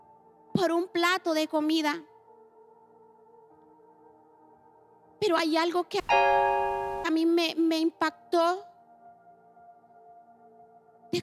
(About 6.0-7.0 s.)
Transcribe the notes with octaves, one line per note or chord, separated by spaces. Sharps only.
G4 C#5 F5 G#5 A#5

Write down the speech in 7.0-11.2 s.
a mí me, me impactó de